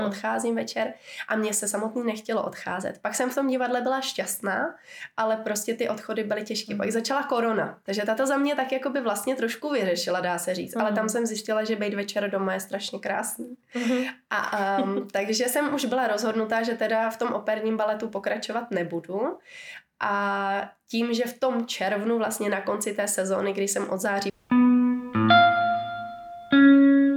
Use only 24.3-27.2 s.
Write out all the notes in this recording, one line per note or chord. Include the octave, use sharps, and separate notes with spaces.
B3
A2
F5
C#4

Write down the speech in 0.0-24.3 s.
mm. odcházím večer a mě se samotný nechtělo odcházet. Pak jsem v tom divadle byla šťastná, ale prostě ty odchody byly těžké. Mm. Pak začala korona, takže tato za mě tak jako by vlastně trošku vyřešila, dá se říct. Mm. Ale tam jsem zjistila, že být večer doma je strašně krásný. Mm. A um, takže jsem už byla rozhodnutá, že teda teda v tom operním baletu pokračovat nebudu. A tím, že v tom červnu, vlastně na konci té sezóny, kdy jsem od září